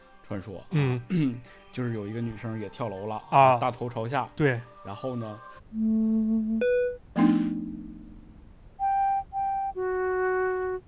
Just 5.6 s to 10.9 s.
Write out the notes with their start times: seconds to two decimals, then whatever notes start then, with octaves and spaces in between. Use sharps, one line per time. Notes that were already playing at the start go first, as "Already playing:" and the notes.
5.72 A3
6.61 B4
7.16 F3 A3 B3 D4 D#4
8.80 G5
9.33 G5
9.75 F#4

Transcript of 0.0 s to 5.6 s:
传说，嗯就是有一个女生也跳楼了啊大头朝下，对然后呢，